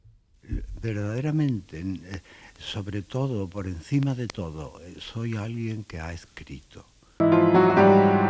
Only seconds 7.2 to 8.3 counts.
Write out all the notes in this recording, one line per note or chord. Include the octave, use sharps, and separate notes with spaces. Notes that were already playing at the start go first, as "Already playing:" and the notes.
Already playing: G#2 E3 D#4 E4
F3 F4
F#3 F#4
F#4
G#2 G3 G4